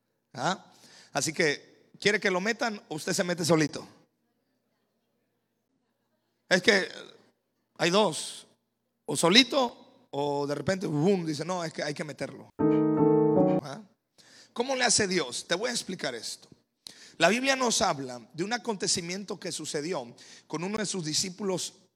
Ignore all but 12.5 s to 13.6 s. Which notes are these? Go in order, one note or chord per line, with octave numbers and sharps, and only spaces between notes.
D#3 A3 D#4 A4
D#3 A3 D#4 A4
D#3 F#3 C#4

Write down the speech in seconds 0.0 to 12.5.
¿ah? Así que, ¿quiere que lo metan o usted se mete solito? Es que hay dos, o solito o de repente, boom, dice, no, es que hay que meterlo.